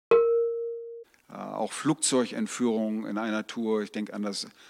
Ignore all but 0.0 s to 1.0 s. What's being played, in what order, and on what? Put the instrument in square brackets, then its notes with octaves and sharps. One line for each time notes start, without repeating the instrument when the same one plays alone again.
[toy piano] A#4